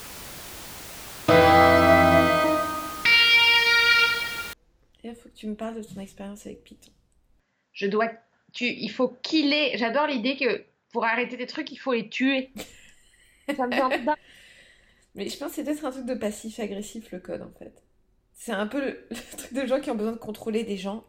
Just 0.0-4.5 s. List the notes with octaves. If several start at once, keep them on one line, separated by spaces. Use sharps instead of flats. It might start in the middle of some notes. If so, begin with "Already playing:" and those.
F2 E3 D#4 E5
A#4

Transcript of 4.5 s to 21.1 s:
Il faut que tu me parles de ton expérience avec Python. Je dois. Tu... Il faut killer. J'adore l'idée que pour arrêter des trucs, il faut les tuer. Ça me semble. Mais je pense que c'est peut-être un truc de passif agressif le code en fait. C'est un peu le, le truc de gens qui ont besoin de contrôler des gens